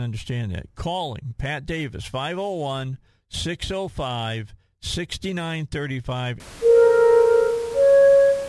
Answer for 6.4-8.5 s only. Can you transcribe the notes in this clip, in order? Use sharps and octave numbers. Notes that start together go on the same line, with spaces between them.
A4 A#4 C5
C#5